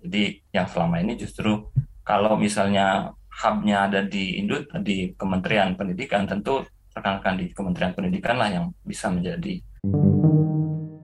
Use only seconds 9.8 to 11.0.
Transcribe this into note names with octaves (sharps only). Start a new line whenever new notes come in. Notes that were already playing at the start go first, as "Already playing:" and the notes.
G2
D3
G2
D3
D#3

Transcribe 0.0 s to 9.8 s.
Jadi yang selama ini justru kalau misalnya hubnya ada di Indut, di Kementerian Pendidikan, tentu rekan-rekan di Kementerian Pendidikan lah yang bisa menjadi